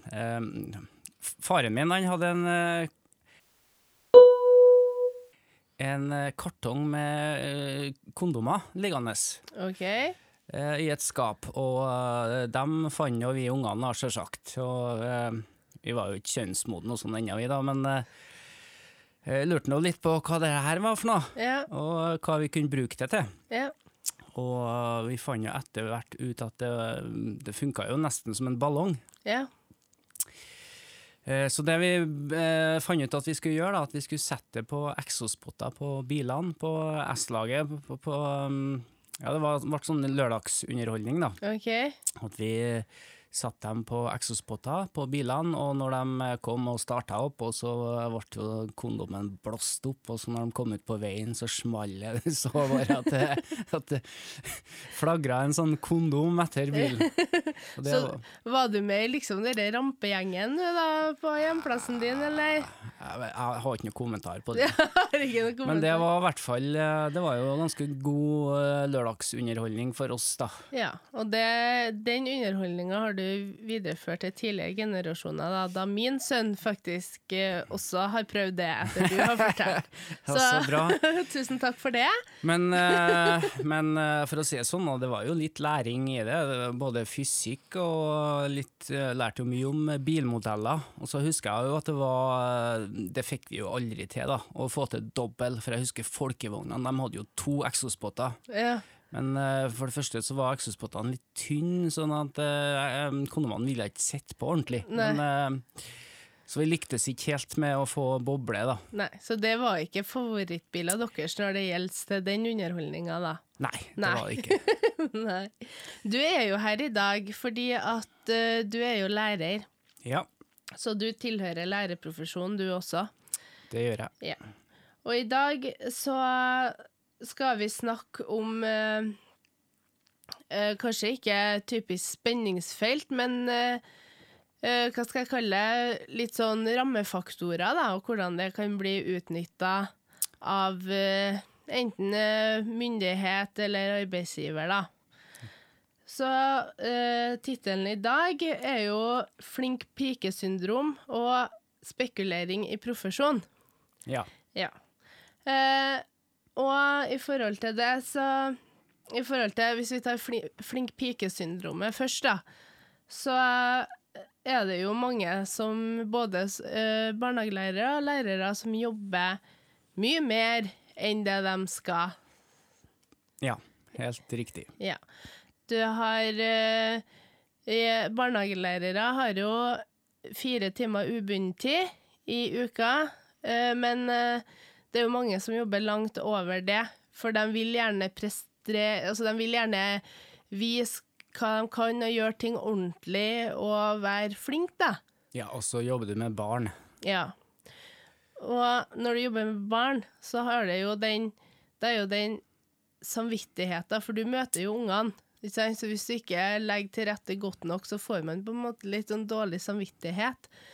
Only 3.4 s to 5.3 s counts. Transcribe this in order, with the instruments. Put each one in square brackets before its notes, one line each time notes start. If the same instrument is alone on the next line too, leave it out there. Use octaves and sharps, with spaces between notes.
[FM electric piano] B4